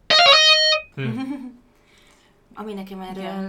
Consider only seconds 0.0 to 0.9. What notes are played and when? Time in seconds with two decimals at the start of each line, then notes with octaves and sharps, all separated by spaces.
0.11 D#5
0.19 F5
0.26 C#5
0.33 D#5